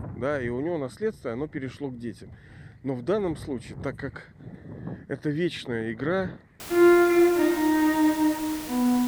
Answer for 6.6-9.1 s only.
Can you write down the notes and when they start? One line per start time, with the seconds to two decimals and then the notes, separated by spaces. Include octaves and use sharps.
6.70 F4
7.36 D#4
8.66 B3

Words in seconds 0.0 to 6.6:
да, и у него наследство, оно перешло к детям. Но в данном случае, так как это вечная игра,